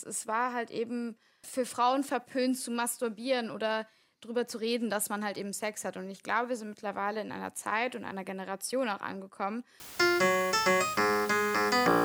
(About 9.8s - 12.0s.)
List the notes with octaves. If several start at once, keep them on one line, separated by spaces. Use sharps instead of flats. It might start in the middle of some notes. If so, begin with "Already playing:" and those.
F4
F#3
A4
F#3
D#5
G#2
G#3
G#2
B3
A#1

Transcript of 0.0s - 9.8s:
Es war halt eben für Frauen verpönt zu masturbieren oder drüber zu reden, dass man halt eben Sex hat. Und ich glaube, wir sind mittlerweile in einer Zeit und einer Generation auch angekommen,